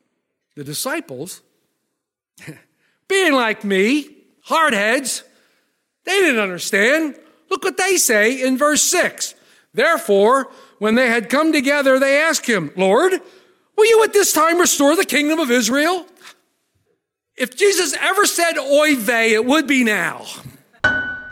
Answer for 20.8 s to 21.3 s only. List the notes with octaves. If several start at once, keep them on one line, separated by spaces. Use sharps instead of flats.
F#6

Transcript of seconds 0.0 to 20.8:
The disciples, being like me, hardheads, they didn't understand. Look what they say in verse 6. Therefore, when they had come together, they asked him, Lord, will you at this time restore the kingdom of Israel? If Jesus ever said oy vey, it would be now.